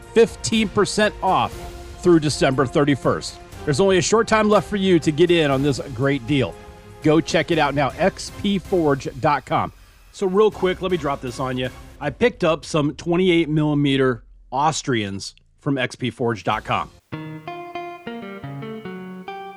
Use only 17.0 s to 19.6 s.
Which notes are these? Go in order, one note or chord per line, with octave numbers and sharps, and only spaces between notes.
D#3
F4
F4
A#3
G3
C#3
A3
F#3
G4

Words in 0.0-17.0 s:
15% off through December 31st. There's only a short time left for you to get in on this great deal. Go check it out now, xpforge.com. So, real quick, let me drop this on you. I picked up some 28 millimeter Austrians from xpforge.com.